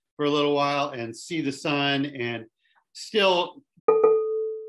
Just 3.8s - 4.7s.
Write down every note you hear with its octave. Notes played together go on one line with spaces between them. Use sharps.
A4
A4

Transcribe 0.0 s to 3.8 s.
for a little while and see the sun and still